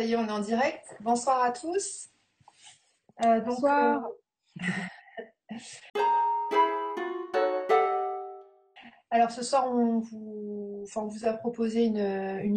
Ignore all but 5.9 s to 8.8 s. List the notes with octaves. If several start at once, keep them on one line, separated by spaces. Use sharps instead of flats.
G#4 C5 A#5
E4 G#4 C5 B5
F4 F#4
D#4 F#4 A4 C#5
G4 A4 D#5 F#5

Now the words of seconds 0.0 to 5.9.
y est, on est en direct. Bonsoir à tous. Euh, Bonsoir. Euh,